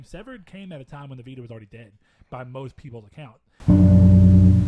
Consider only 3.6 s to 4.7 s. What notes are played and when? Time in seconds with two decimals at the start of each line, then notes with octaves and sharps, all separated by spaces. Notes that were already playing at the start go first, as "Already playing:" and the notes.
3.68 A#1 F#2 D4